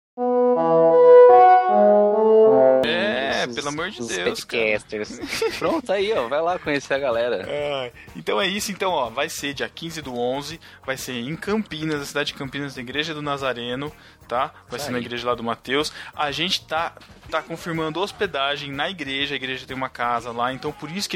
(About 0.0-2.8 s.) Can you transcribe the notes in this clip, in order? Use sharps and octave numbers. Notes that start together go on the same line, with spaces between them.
B3
E3
B4
F#4
G#3
A3
C3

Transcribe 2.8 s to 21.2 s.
É, os- pelo amor de os Deus, podcasters. Pronto, aí, ó. Vai lá conhecer a galera. Ah, então é isso, então, ó, vai ser dia 15 do 11, vai ser em Campinas, na cidade de Campinas, na igreja do Nazareno, tá? Vai ser na igreja lá do Mateus. A gente tá, tá confirmando hospedagem na igreja, a igreja tem uma casa lá, então por isso que